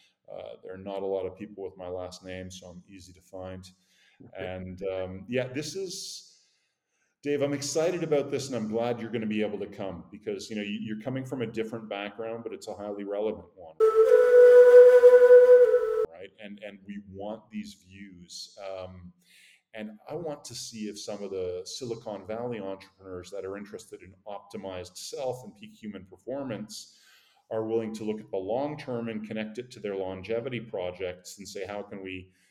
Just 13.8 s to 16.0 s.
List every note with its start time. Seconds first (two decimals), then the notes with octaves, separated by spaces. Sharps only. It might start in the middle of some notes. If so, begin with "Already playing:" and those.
Already playing: A4
14.04 C5
14.09 B4
15.61 B4
15.65 A4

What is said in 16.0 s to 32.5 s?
right? And and we want these views, um, and I want to see if some of the Silicon Valley entrepreneurs that are interested in optimized self and peak human performance are willing to look at the long term and connect it to their longevity projects and say, how can we